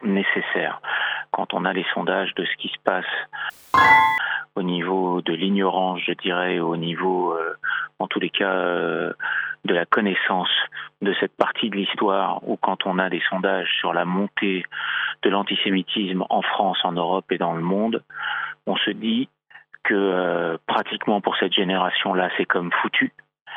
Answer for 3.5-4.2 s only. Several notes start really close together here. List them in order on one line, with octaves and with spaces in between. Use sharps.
C6 G#6 A5 B6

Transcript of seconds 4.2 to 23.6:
au niveau de l'ignorance, je dirais, au niveau, euh, en tous les cas, euh, de la connaissance de cette partie de l'histoire, ou quand on a des sondages sur la montée de l'antisémitisme en France, en Europe et dans le monde, on se dit que euh, pratiquement pour cette génération-là, c'est comme foutu